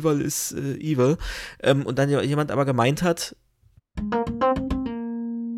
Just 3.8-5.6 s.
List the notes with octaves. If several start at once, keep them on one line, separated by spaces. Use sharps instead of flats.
G#3
A#3
A#3
C4
C4
C4
A#3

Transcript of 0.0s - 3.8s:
Eval ist äh, evil. Ähm, und dann ja jemand aber gemeint hat,